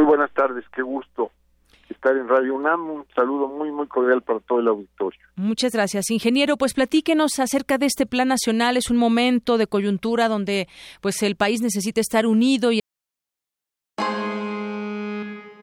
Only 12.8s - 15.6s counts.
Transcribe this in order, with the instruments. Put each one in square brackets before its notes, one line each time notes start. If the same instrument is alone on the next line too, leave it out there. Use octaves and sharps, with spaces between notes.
[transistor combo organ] G#3 [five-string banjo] A3 G#4 C5